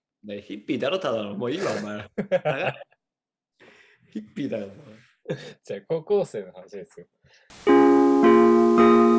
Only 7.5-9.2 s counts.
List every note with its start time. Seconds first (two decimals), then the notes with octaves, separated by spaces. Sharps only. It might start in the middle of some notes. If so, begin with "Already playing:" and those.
7.67 C#4 F4 G#4
8.23 A#3 F4 G#4
8.78 A#3 F4 G#4 D#6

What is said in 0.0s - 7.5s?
ね、ヒッピーだろ、ただの。もういいわ、お前。ヒッピーだよ、じゃあ高校生の話ですよ。